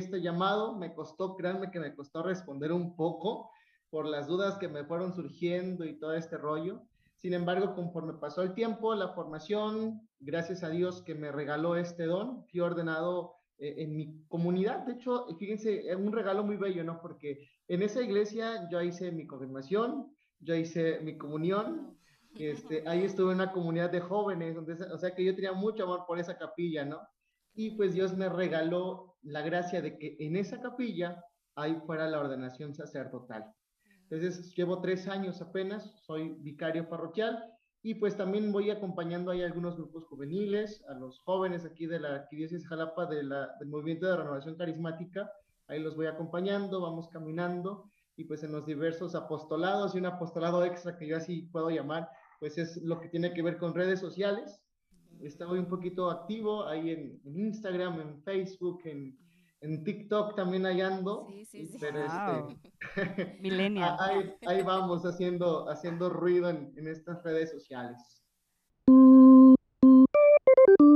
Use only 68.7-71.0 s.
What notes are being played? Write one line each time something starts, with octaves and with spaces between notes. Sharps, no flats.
C4
C4
D5
C5
C5
G4
D4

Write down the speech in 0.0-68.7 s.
este llamado, me costó, créanme que me costó responder un poco, por las dudas que me fueron surgiendo y todo este rollo. Sin embargo, conforme pasó el tiempo, la formación, gracias a Dios que me regaló este don, fui ordenado eh, en mi comunidad. De hecho, fíjense, es un regalo muy bello, ¿no? Porque en esa iglesia yo hice mi confirmación, yo hice mi comunión, Este, ahí estuve en una comunidad de jóvenes, donde, o sea que yo tenía mucho amor por esa capilla, ¿no? Y pues Dios me regaló la gracia de que en esa capilla ahí fuera la ordenación sacerdotal. Entonces, llevo tres años apenas, soy vicario parroquial y pues también voy acompañando ahí algunos grupos juveniles, a los jóvenes aquí de la Arquidiócesis Jalapa de la, del Movimiento de Renovación Carismática, ahí los voy acompañando, vamos caminando y pues en los diversos apostolados y un apostolado extra que yo así puedo llamar, pues es lo que tiene que ver con redes sociales. Estoy un poquito activo ahí en, Instagram, en Facebook, en, en TikTok también ahí ando. Sí, sí, sí. Pero este, ahí, ahí, vamos haciendo, haciendo ruido en, en estas redes sociales.